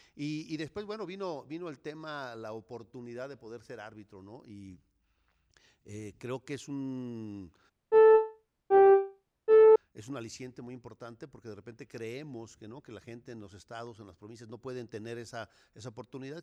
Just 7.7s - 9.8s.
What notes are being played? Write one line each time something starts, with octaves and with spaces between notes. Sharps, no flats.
A4
G4
A4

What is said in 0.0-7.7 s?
Y, y, después, bueno, vino, vino el tema, la oportunidad de poder ser árbitro, ¿no? Y eh, creo que es un